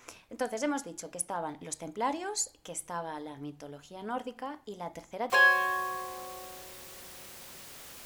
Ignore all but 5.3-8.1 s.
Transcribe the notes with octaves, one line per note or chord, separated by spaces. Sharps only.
F#4 C5 C#5 G#5